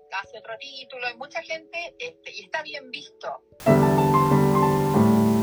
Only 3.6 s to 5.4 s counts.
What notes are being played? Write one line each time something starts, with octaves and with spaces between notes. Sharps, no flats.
E2 D3 G3 E5
A5
A5
C6
E2 D3 G3
C6
A5
A2 G3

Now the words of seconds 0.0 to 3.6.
hace otro título. Hay mucha gente este, y está bien visto.